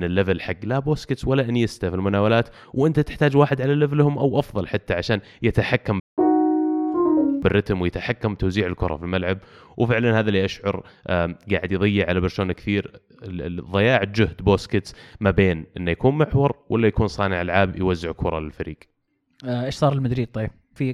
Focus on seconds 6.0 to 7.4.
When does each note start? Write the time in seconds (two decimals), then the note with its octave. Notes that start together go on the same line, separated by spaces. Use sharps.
6.18 D#4 F#4
6.94 F4
7.05 D#4
7.17 C#4